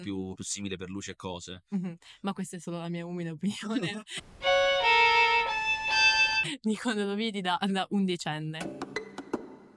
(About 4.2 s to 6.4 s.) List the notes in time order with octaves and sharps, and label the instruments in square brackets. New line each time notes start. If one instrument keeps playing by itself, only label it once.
[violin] C#5 F#5
A4 A#4
A5
A5 G6